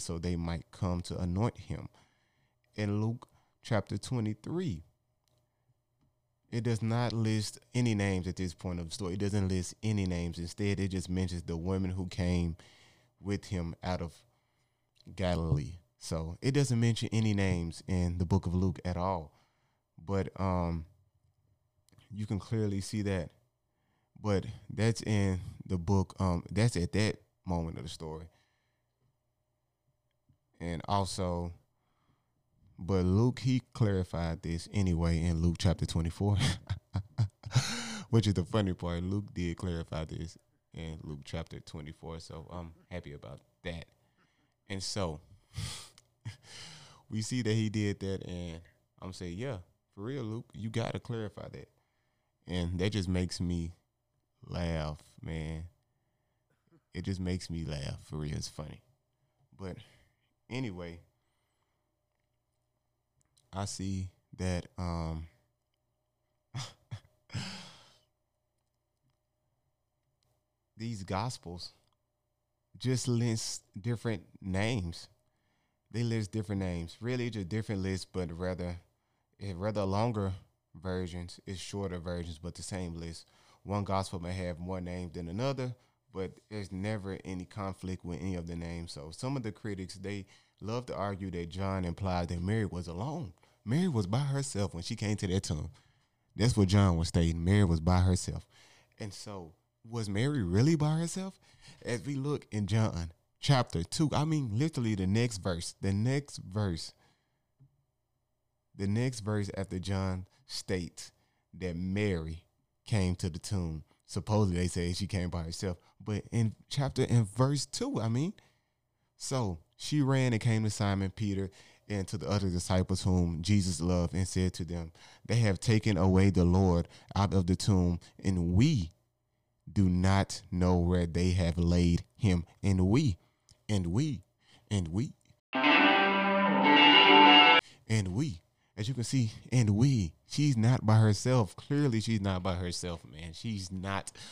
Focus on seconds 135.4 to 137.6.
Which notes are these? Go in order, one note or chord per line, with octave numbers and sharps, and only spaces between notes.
C3
D3
E3
G3
C3
D3
E3
G3
D3
E3